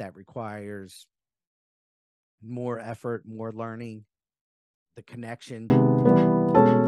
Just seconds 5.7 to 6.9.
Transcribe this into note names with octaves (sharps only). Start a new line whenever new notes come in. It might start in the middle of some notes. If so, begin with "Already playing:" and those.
Already playing: C3 D#3 G#3 B3
E3 G3 B3
B2 G#3 C#4 A4 A5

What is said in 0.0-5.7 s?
that requires more effort, more learning, the connection